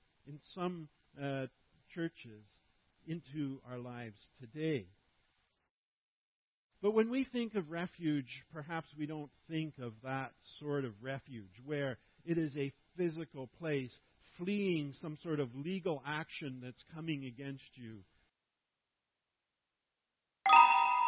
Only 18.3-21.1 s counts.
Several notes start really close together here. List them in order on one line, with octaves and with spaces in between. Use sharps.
G5 D#6 A#5 B5